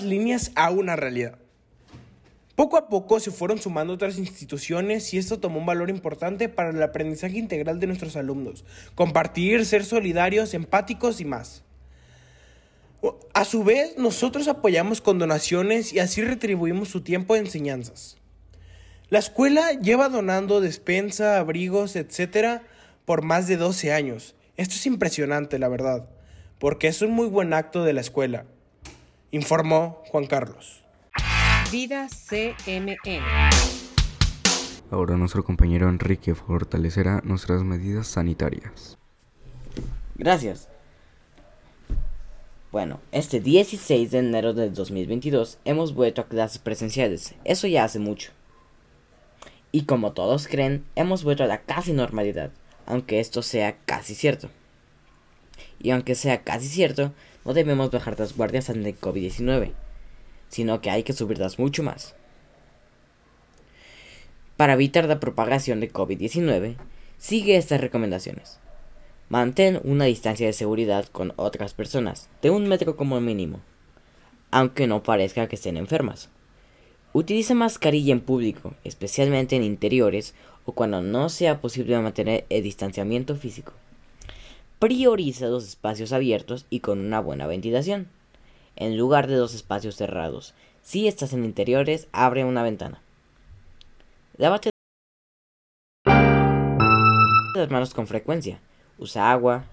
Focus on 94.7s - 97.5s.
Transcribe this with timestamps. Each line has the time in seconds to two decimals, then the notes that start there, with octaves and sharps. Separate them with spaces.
96.07 C#2 A#3 G4 G#4 G5
96.80 A2 E6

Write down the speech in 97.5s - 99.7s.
las manos con frecuencia. Usa agua